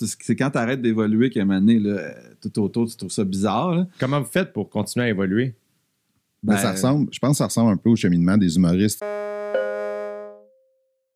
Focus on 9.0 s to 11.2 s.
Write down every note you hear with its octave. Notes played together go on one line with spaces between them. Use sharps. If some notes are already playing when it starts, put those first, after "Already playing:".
G#3
C5